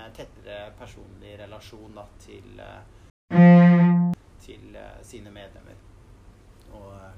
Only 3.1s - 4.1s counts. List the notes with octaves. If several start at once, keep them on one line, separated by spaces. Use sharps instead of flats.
F3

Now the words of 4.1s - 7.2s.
til sine medlemmer. Og